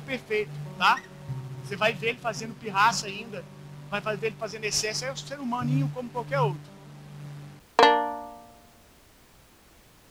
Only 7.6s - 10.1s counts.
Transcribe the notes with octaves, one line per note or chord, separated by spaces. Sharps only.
A#3 D4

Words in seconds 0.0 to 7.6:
perfeito, tá? Você vai ver ele fazendo pirraça ainda, vai ver ele fazendo excesso, é um ser humaninho como qualquer outro.